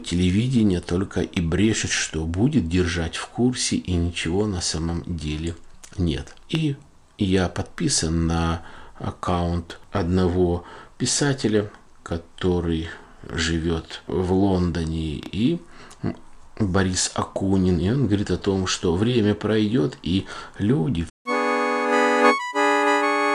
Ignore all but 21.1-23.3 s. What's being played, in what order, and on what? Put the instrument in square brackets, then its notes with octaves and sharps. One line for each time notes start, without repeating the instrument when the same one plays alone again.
[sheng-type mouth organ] B3 D4 G#4 C#6
B5
C#6
B5
D4 G#4 B5
B5
C#6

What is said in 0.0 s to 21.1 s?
телевидение только и брешет, что будет держать в курсе, и ничего на самом деле нет. И я подписан на аккаунт одного писателя, который живет в Лондоне, и Борис Акунин, и он говорит о том, что время пройдет, и люди